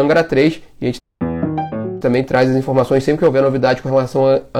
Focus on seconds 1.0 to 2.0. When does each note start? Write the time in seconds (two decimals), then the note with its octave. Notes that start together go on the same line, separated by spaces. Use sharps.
1.21 E2
1.42 D#3
1.58 G5
1.72 A2
1.84 F#3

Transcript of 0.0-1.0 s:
Angra 3 e a gente